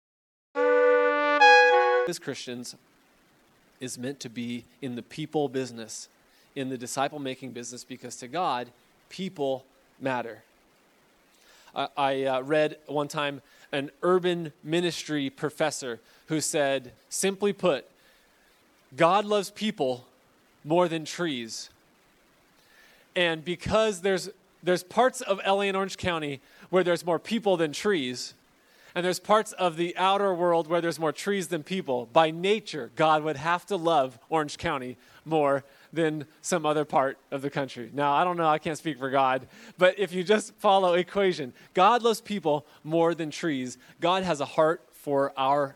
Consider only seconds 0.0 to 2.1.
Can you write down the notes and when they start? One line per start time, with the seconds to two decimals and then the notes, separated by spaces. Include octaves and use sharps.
0.57 D4 B4
1.40 B4 G#5
1.72 F#4